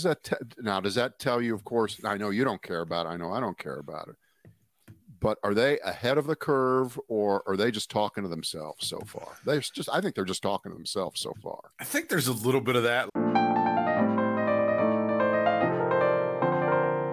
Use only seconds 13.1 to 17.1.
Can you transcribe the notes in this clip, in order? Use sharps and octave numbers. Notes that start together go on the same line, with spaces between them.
A#2 F3 A3 D4
G5
G5
A5
G5
F5
D#5
A2 G3 C4 D5
C5
D#5
D5
D5
D#5
A2 A3 D#4 D5
D5
C5
D#5
F5
C3 F3 C4 D#4 D#5
A4
A#4
C5
D5
D3 F3 C4 C5
C5
D5
A#4
C5
A#4